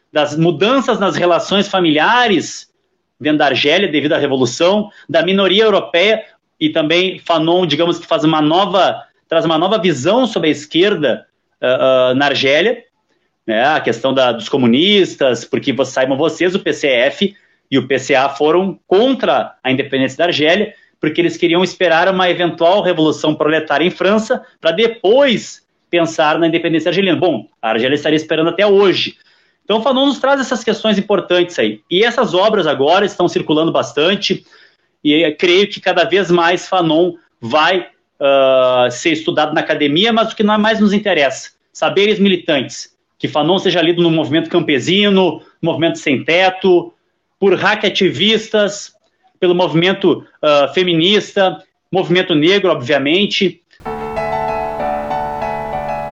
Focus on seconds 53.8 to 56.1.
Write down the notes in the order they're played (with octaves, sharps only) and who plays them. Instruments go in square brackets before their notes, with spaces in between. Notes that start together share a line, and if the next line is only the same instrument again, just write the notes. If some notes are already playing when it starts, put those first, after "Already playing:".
[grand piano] D2 A4
A4
D3 E5 G#5
F#5 A5
D2 E5 G#5
D2 D5 F#5
D2 F#5 A5
D2 E5 G#5
D2 D5 F#5
E5 G#5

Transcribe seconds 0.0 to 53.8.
das mudanças nas relações familiares dentro da Argélia devido à revolução, da minoria europeia e também Fanon, digamos que faz uma nova traz uma nova visão sobre a esquerda uh, uh, na Argélia né, a questão da, dos comunistas, porque saibam vocês, o PCF e o PCA foram contra a independência da Argélia, porque eles queriam esperar uma eventual revolução proletária em França para depois pensar na independência argelina. Bom, a Argélia estaria esperando até hoje. Então, Fanon nos traz essas questões importantes aí. E essas obras agora estão circulando bastante, e creio que cada vez mais Fanon vai uh, ser estudado na academia, mas o que mais nos interessa, saberes militantes que Fanon seja lido no movimento campesino, movimento sem teto, por hack ativistas, pelo movimento uh, feminista, movimento negro, obviamente,